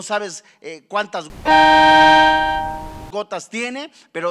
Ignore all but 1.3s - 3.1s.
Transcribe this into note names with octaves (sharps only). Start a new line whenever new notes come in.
D#4 G5